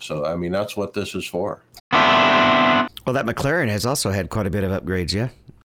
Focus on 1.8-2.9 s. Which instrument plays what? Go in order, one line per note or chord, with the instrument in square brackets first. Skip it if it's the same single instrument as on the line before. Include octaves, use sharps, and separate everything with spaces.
[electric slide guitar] B3 C4 D4 E4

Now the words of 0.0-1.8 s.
So, I mean, that's what this is for.